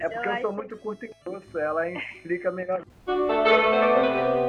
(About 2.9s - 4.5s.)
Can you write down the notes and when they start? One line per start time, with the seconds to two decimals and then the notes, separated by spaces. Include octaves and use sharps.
3.06 D4 F#4
3.28 A3 A4
3.45 A4
3.49 A3 B4
3.70 B3 C5
3.81 D5
3.92 C3 C5
4.03 B4
4.14 B3 G4